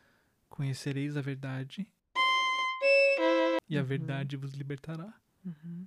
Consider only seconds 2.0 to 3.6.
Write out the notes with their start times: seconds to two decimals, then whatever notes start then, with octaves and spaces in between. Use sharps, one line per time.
2.17 C6
2.82 C#5 E7
3.20 E4 C5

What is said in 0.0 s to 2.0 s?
Conhecereis a verdade